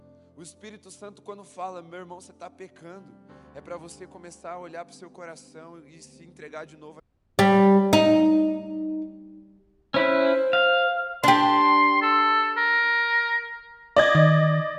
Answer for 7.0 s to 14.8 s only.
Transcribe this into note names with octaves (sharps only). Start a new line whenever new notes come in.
G3
D#4
C#4 E4 B4 C5
F5
D4 G4 C6
A4
A#4
D5 D#5 G#6
D#3